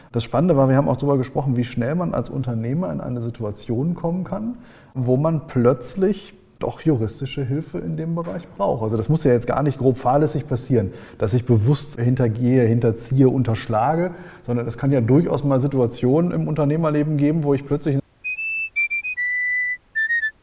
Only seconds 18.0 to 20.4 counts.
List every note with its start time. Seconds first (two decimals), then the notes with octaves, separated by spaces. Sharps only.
18.25 D#7
18.37 E7
18.76 D7
18.91 D7
19.04 D#7
19.17 B6
19.96 A6
20.09 A#6
20.22 A6